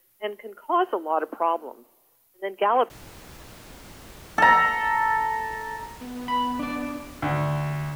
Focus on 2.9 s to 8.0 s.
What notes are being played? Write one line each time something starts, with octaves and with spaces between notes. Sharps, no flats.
A4 A#5
B3
B5
D4 D5
D2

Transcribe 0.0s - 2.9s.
and can cause a lot of problems. And then Gallup